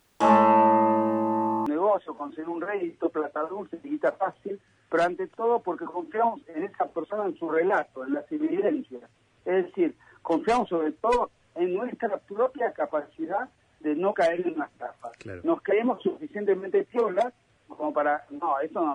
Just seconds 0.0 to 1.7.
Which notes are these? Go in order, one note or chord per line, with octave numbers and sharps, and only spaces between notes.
A2 G#3 A4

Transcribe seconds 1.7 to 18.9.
negocio, conseguir un rédito, plata dulce, quita fácil, pero ante todo porque confiamos en esa persona, en su relato, en las evidencias. Es decir, confiamos sobre todo en nuestra propia capacidad de no caer en una estafa. Nos creemos suficientemente piolas como para, no, eso no